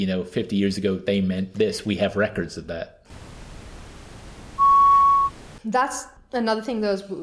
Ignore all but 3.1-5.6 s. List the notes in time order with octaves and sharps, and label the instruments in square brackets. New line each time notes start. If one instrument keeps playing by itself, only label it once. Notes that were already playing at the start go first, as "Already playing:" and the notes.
[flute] C#6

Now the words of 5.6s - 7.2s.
That's another thing. Those